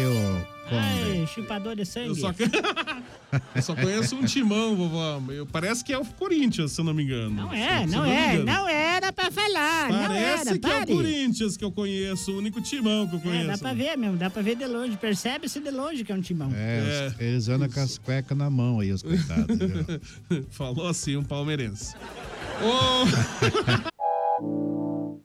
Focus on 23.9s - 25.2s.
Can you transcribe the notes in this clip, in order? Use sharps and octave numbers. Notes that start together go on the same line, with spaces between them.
B4 D5 E5 G5 G#5
A2 E3 D4